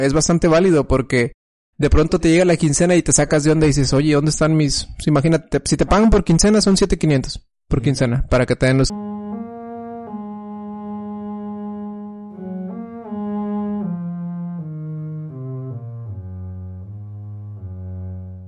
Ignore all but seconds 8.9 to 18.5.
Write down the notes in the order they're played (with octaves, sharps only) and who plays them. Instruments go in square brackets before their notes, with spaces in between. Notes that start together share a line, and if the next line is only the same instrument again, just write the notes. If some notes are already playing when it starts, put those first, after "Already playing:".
Already playing: [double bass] G#3
A#3
G#3
F#3
A#3
G#3
F3
D#3
C3
A#2
F#2
G#2
F#2